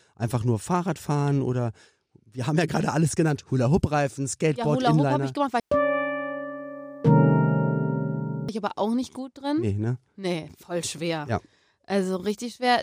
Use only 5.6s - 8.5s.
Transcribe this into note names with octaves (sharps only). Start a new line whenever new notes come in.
C#4 D5
C3 D#3 G3 A3 C#4 A#4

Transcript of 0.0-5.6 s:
einfach nur Fahrradfahren oder wir haben ja gerade alles genannt, Hula-Hoop-Reifen, Ja, Skateboard, Hula Hoop habe ich gemacht, war